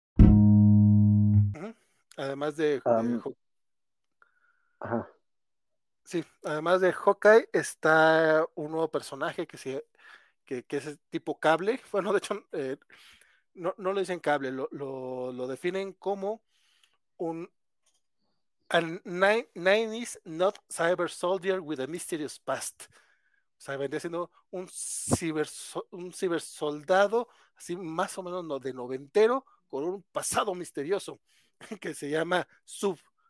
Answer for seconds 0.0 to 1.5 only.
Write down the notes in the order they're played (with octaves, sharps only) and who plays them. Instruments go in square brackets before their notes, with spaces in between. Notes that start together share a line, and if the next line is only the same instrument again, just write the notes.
[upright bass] G#2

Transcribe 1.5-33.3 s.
además de, ajá. Sí, además de Hawkeye está un nuevo personaje que, se, que, es tipo cable. Bueno, de hecho, eh, no, no le dicen cable, lo, lo, definen como un And nine, is not cyber soldier with a mysterious past. O sea, vendría siendo un ciber, un cibersoldado, así más o menos de noventero, con un pasado misterioso, que se llama Sub.